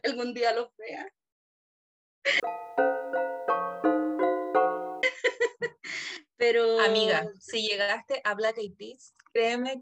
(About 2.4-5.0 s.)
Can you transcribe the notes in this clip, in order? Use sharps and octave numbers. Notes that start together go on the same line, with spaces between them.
A#4 F5 A5
C#4 A4 C5 F5 A#5
C5 F5 A#5
A#4 C#5 F5 A5 C#6
D#4 A4 C5 F5 C6
F#4 C5 F5
A4 C5 F#5 A#5 C#6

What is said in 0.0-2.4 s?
algún día los vea.